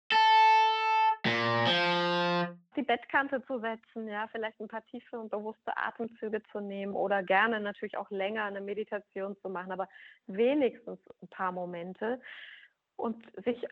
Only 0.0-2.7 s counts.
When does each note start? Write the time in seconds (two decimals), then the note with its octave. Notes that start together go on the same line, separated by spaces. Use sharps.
0.12 A4
1.26 A#2
1.67 F3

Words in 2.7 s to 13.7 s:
die Bettkante zu setzen, ja, vielleicht ein paar tiefe und bewusste Atemzüge zu nehmen oder gerne natürlich auch länger eine Meditation zu machen, aber wenigstens ein paar Momente und sich